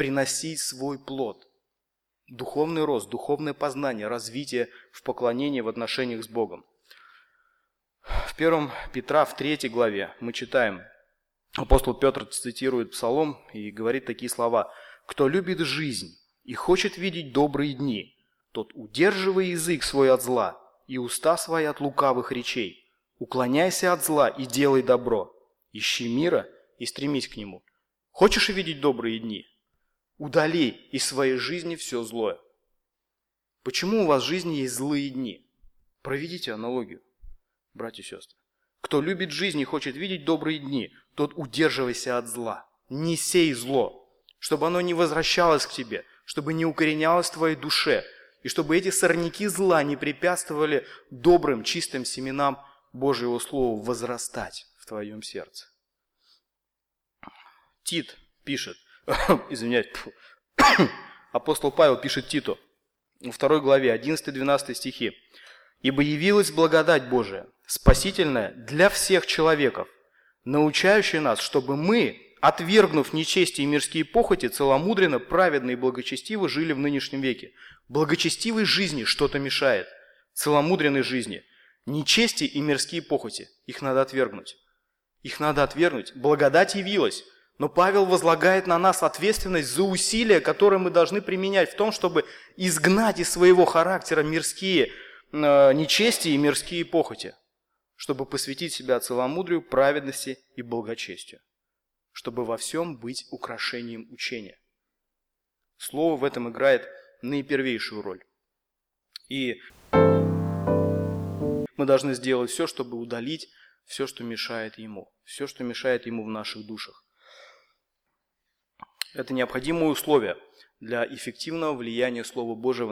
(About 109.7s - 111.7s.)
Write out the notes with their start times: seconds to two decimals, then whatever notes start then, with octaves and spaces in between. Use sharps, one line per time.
109.93 G2 E3 A3 C4 A4 C5
110.67 G2 E3 A3 C4 B4 D5
111.40 E2 D3 A3 D4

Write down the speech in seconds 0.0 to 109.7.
приносить свой плод. Духовный рост, духовное познание, развитие в поклонении в отношениях с Богом. В 1 Петра, в 3 главе мы читаем, апостол Петр цитирует Псалом и говорит такие слова. «Кто любит жизнь и хочет видеть добрые дни, тот удерживай язык свой от зла и уста свои от лукавых речей. Уклоняйся от зла и делай добро. Ищи мира и стремись к нему. Хочешь видеть добрые дни? Удали из своей жизни все злое. Почему у вас в жизни есть злые дни? Проведите аналогию братья и сестры. Кто любит жизнь и хочет видеть добрые дни, тот удерживайся от зла. Не сей зло, чтобы оно не возвращалось к тебе, чтобы не укоренялось в твоей душе, и чтобы эти сорняки зла не препятствовали добрым, чистым семенам Божьего Слова возрастать в твоем сердце. Тит пишет, извиняюсь, апостол Павел пишет Титу, во второй главе, 11-12 стихи. «Ибо явилась благодать Божия, спасительное для всех человеков, научающее нас, чтобы мы, отвергнув нечестие и мирские похоти, целомудренно, праведно и благочестиво жили в нынешнем веке. Благочестивой жизни что-то мешает, целомудренной жизни. Нечестие и мирские похоти, их надо отвергнуть. Их надо отвергнуть. Благодать явилась. Но Павел возлагает на нас ответственность за усилия, которые мы должны применять в том, чтобы изгнать из своего характера мирские э, нечестие и мирские похоти чтобы посвятить себя целомудрию, праведности и благочестию, чтобы во всем быть украшением учения. Слово в этом играет наипервейшую роль. И